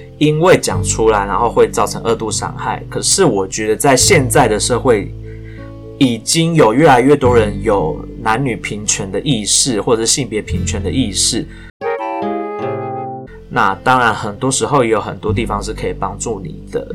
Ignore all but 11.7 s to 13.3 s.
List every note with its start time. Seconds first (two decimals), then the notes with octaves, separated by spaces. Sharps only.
11.81 G#4 A#4 C#5 G5
11.99 E4 G4 F5 G5 A5 B5
12.22 G#3 G#4
12.59 A2 C3 G5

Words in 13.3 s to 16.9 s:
那当然，很多时候也有很多地方是可以帮助你的。